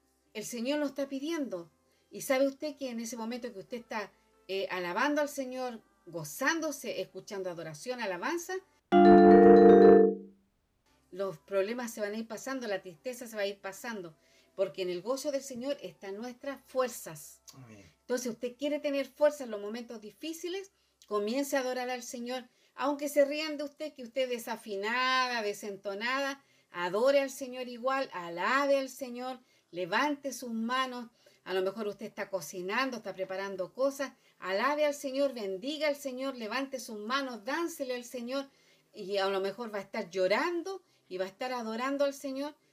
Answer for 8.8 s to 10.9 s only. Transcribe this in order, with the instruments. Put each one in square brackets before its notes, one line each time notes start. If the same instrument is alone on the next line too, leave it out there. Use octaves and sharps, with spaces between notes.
[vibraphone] G3 D4 F4 F5
A4
A4
A#4
A#4
A4
G4
A4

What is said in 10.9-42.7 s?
los problemas se van a ir pasando, la tristeza se va a ir pasando, porque en el gozo del Señor están nuestras fuerzas. Amén. Entonces, usted quiere tener fuerza en los momentos difíciles, comience a adorar al Señor, aunque se rían de usted, que usted es desafinada, desentonada, adore al Señor igual, alabe al Señor, levante sus manos, a lo mejor usted está cocinando, está preparando cosas, alabe al Señor, bendiga al Señor, levante sus manos, dánsele al Señor, y a lo mejor va a estar llorando y va a estar adorando al Señor,